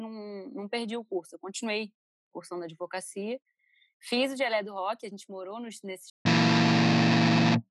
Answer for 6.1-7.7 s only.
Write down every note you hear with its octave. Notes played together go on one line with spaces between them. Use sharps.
A#2 E3